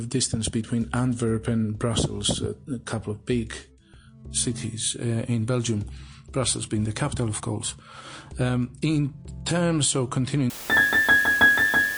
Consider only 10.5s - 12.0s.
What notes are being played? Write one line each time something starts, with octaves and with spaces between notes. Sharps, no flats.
A6
G#6
A6
G#6
G#6
G#6
A6
G#6